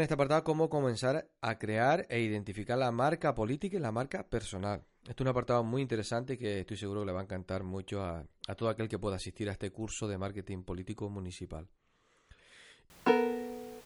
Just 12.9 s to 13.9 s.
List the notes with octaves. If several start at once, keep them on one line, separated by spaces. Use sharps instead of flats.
B3 A4 A#4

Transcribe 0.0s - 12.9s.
este apartado cómo comenzar a crear e identificar la marca política y la marca personal. Esto es un apartado muy interesante que estoy seguro que le va a encantar mucho a, todo aquel que pueda asistir a este curso de marketing político municipal.